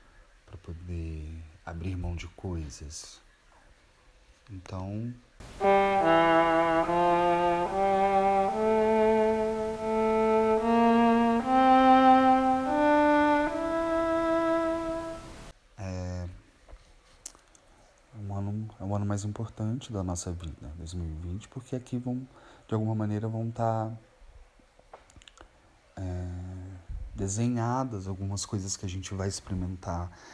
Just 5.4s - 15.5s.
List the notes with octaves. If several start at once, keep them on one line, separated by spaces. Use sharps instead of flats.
G3
E3
F3
G3
A3
A3
A#3
C4
D4
E4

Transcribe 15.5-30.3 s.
é um ano, é o ano mais importante da nossa vida, 2020, porque aqui vão, de alguma maneira, vão estar tá, é, desenhadas algumas coisas que a gente vai experimentar